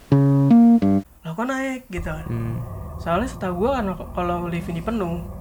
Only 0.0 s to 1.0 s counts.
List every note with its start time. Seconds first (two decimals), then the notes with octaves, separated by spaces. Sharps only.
0.12 C#3
0.50 A#3
0.82 G2